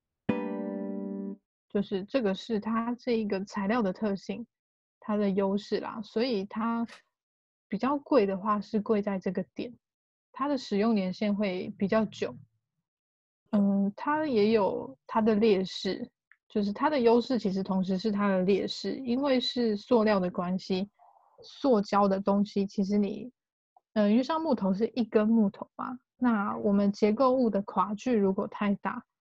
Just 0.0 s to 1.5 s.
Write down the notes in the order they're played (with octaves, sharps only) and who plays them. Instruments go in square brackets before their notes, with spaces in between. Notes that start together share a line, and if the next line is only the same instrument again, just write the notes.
[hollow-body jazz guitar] G3 A3 A#3 D4 B4